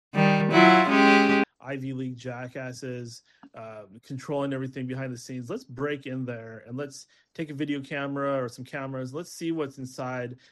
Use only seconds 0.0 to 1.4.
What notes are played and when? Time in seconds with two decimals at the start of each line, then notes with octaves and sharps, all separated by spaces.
0.14 D#3 G3
0.52 F#3 E4 F4
0.88 G#3 C#4 G4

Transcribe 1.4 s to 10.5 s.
Ivy League jackasses uh, controlling everything behind the scenes. Let's break in there and let's take a video camera or some cameras. Let's see what's inside